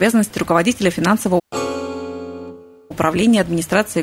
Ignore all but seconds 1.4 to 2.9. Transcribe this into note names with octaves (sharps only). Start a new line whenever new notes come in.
F2 F3 C#4 G4 B4 C#6